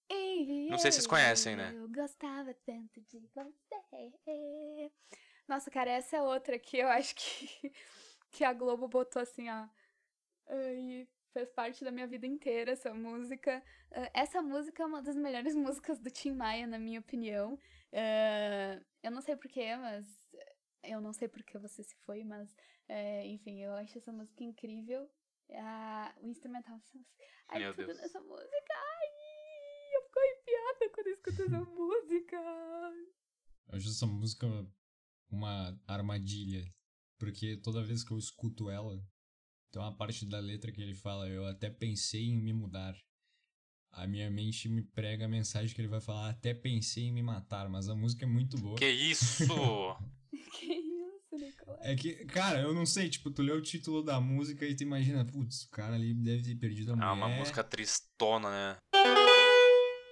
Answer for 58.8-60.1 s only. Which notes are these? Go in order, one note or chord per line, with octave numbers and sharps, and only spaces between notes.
G4
B3
G#4
B4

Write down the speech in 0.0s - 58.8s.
Não sei se vocês conhecem, né? Eu gostava tanto de você. Nossa, cara, essa é outra que eu acho que, que a Globo botou assim, ó. E fez parte da minha vida inteira essa música. Ah, Essa música é uma das melhores músicas do Tim Maia, na minha opinião. Ah, eu não sei porquê, mas Eu não sei porque você se foi, mas é, enfim, eu acho essa música incrível. Ah, o instrumental. Ai, Meu tudo Deus. nessa música. Ai, quando eu escuto essa música. Eu acho essa música uma armadilha. Porque toda vez que eu escuto ela, tem uma parte da letra que ele fala, eu até pensei em me mudar. A minha mente me prega a mensagem que ele vai falar, até pensei em me matar, mas a música é muito boa. Que isso? que isso, Nicolas? É que, cara, eu não sei, tipo, tu lê o título da música e tu imagina, putz, o cara ali deve ter perdido a mulher. Ah, uma música tristona, né?